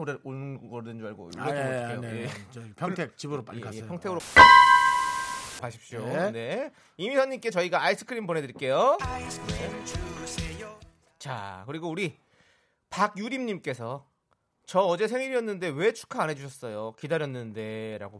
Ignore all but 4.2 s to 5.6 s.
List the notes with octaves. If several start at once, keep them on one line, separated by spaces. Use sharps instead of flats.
B5 C6 G6 B6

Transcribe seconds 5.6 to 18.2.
네. 가십시오. 네. 네. 이미선님께 저희가 아이스크림 보내드릴게요. 네. 자, 그리고 우리 박유림님께서 저 어제 생일이었는데 왜 축하 안 해주셨어요? 기다렸는데라고